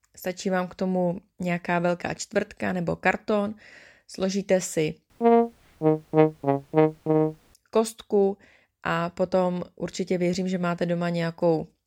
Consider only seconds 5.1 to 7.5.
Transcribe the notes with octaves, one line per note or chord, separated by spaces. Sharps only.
A#3
D#3
D#3
C#3
D#3
D#3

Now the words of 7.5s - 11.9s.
kostku a potom určitě věřím, že máte doma nějakou